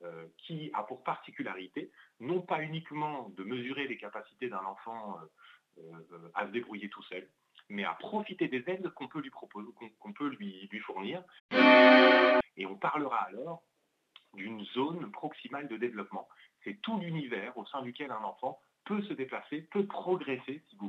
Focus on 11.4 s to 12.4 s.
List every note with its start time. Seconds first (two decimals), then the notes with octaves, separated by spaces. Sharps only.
11.53 C4 D4 F#4 D#5